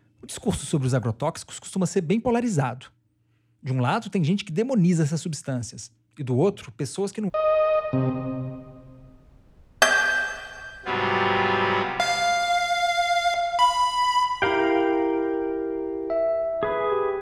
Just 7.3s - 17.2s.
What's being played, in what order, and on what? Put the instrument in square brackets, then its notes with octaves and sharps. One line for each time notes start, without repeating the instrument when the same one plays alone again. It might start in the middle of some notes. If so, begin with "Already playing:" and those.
[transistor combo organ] D#5
C3
[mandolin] G6
[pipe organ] G#2 C3 F#3 G3 B3 F4
[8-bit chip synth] F5
B5
[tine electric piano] E4 G4 [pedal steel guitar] A#4 F5 G5
[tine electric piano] E5
[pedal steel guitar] G#4 B4
[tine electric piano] G4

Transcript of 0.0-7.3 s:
O discurso sobre os agrotóxicos costuma ser bem polarizado. De um lado, tem gente que demoniza essas substâncias, e do outro, pessoas que não